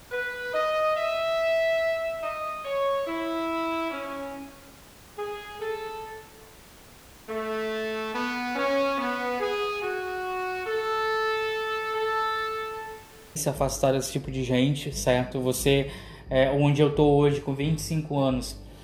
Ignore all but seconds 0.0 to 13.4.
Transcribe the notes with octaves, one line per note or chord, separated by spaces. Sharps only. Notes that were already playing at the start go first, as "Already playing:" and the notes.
B4
D#5
E5
D#5
C#5
E4
C#4
G#4
A4
A3
B3
C#4
B3
G#4
F#4
A4
A4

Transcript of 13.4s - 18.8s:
se afastar desse tipo de gente, certo? Você, é, onde eu tô hoje com 25 anos,